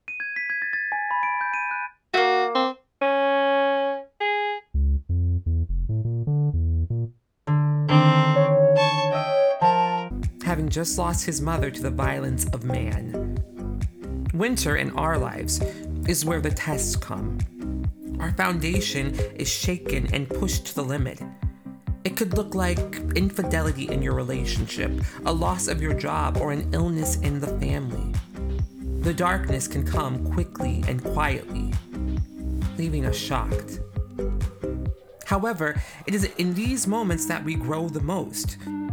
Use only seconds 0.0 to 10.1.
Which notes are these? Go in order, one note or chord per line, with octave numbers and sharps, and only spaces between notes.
D#7
G#6
B6
G#6
A6
A6
G#5
B5
D7
G6
D#7
F#6
A3 A#3 F#4
C4
C#4
G#4
C#2
F2
E2
F1
A2
A#2
D3
E2
A#2
D3
D3 D#3 C4 D4
C#5
A5 C#6
D#5 E5 G5 D7
F3 A#4 A5